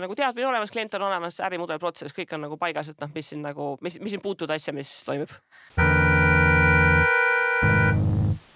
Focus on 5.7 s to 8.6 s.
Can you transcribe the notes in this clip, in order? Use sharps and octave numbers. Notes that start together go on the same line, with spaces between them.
E2 D3 A#4 B4 G5
F1 G#2 D#3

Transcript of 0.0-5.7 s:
nagu teadmine olemas, klient on olemas, ärimudel, protsess, kõik on nagu paigas, et noh, mis siin nagu, mis, mis siin puutud asja, mis toimub?